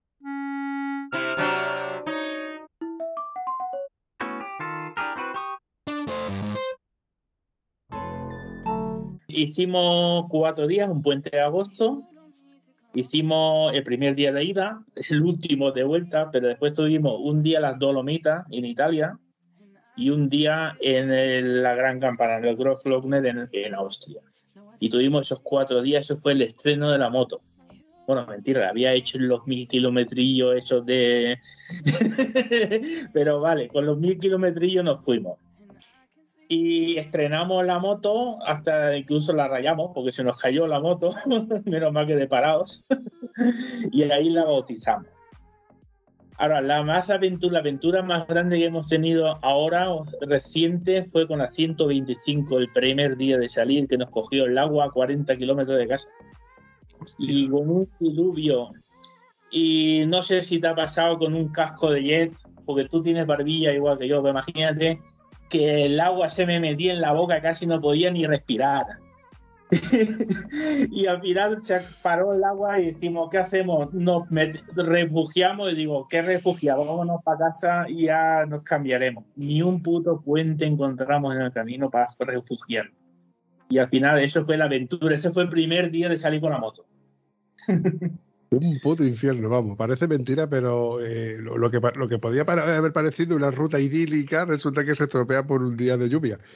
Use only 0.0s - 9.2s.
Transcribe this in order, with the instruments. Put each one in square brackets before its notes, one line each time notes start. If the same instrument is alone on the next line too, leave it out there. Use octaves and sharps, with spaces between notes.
[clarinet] C#4
[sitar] C3 C4 E4 [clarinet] F6
[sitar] C3 F#3 D4
[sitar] D#4 [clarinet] C#5
[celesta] E4
E5
D6
F#5
C6
F#5
C#5
[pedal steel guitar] A3 B3 C#4 E4 F#4
G4
D#3 F4 A4
D4 E4 G4 G#4 A#4
C4 E4 F#4 B4
G4 C#6 D#6
[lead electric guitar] D4
A3 C5
G2
G#2
C5
[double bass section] F1 [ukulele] A4 C#5 [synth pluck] B4 A5 C6
[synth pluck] A6
[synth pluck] D3 F#3 [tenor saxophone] A3 [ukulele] A5 A#5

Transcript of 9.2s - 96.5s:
Hicimos cuatro días, un puente de agosto. Hicimos el primer día de ida, el último de vuelta, pero después tuvimos un día las Dolomitas en Italia y un día en el- la Gran Campana, en el Grossglockner en, en Austria. Y tuvimos esos cuatro días, eso fue el estreno de la moto. Bueno, mentira, había hecho los mil kilometrillos esos de... Pero vale, con los mil kilometrillos nos fuimos. Y estrenamos la moto, hasta incluso la rayamos, porque se nos cayó la moto, menos mal que de parados. y ahí la bautizamos. Ahora, la más aventura, la aventura más grande que hemos tenido ahora, reciente, fue con la 125, el primer día de salir, que nos cogió el agua a 40 kilómetros de casa y con un diluvio. Y no sé si te ha pasado con un casco de jet, porque tú tienes barbilla igual que yo, pero imagínate que el agua se me metía en la boca, casi no podía ni respirar. y al final se paró el agua y decimos, ¿qué hacemos? Nos refugiamos y digo, ¿qué refugiamos? Vámonos para casa y ya nos cambiaremos. Ni un puto puente encontramos en el camino para refugiarnos. Y al final eso fue la aventura, ese fue el primer día de salir con la moto. Un puto infierno, vamos. Parece mentira, pero eh, lo, lo que, lo que podía haber parecido una ruta idílica resulta que se estropea por un día de lluvia.